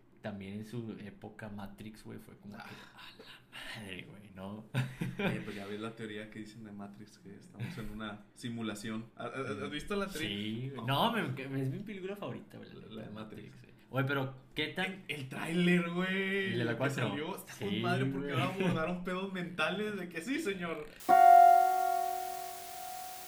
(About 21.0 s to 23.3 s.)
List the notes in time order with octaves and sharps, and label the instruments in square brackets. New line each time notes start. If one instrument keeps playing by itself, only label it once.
[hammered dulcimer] F#4 F5